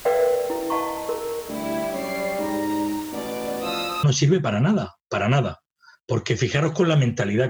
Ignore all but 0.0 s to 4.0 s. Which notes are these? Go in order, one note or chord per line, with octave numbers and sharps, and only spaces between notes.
A#4 B4 D5 E5 F5 G5
E4
D#5 F5 A5 A#5 C#6
A#4
D2 G3 E4
F#2 C#5 D5 C7
G#2 A#5
A1 B2 D5
F3 D#6 E6